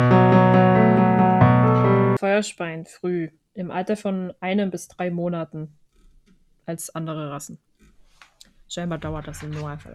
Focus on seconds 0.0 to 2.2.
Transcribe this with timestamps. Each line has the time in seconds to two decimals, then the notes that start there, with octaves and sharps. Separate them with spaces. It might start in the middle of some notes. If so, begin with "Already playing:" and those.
Already playing: B2
0.11 F#3
0.32 F#3
0.54 F#3
0.75 A3
0.97 F#3
1.19 F#3
1.41 B2
1.63 A4
1.84 G3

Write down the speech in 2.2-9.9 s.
Feuerspein früh, im Alter von einem bis drei Monaten, als andere Rassen. Scheinbar dauert das im Normalfall